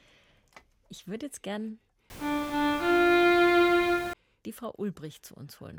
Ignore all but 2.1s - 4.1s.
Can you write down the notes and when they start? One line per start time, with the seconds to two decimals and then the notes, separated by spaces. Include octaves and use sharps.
2.21 D4
2.51 D4
2.82 F4